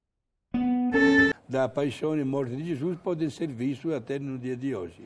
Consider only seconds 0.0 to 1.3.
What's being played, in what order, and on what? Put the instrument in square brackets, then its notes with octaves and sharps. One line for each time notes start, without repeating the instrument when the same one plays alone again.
[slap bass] B3
[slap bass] C#4 [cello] A4